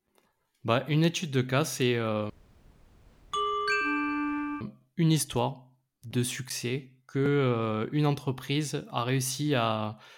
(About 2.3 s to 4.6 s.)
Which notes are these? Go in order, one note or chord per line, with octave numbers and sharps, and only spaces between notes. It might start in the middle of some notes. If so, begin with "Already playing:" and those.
G#4 D6 F#7
G6 D7 E7
D4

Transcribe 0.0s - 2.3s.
Bah, Une étude de cas, c'est